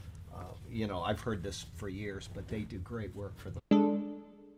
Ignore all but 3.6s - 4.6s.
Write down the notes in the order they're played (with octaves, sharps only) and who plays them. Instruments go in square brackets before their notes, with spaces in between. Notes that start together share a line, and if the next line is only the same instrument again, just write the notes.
[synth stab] G#3 D4 A4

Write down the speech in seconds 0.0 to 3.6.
Uh, you know, I've heard this for years, but they do great work for the